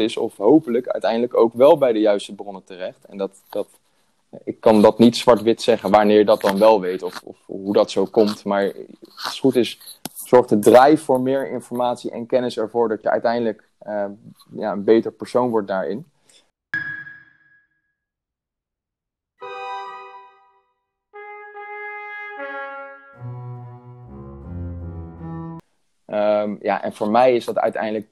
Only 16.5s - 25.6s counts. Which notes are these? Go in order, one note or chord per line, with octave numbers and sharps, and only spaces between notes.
G#6
G4 B4 B5 D#6
G#4
G#4
C#4
B2
B2
C#2
F2
E2
E3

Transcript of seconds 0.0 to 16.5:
is, of hopelijk uiteindelijk ook wel bij de juiste bronnen terecht. En dat, dat ik kan dat niet zwart-wit zeggen wanneer je dat dan wel weet of, of, hoe dat zo komt. Maar als het goed is, zorgt de drive voor meer informatie en kennis ervoor dat je uiteindelijk uh, ja, een beter persoon wordt daarin.